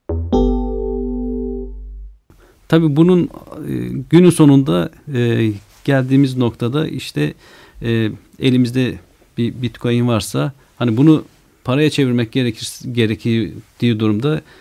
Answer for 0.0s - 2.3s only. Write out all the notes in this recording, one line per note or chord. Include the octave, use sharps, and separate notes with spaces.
E2
G1 B3 G4 A4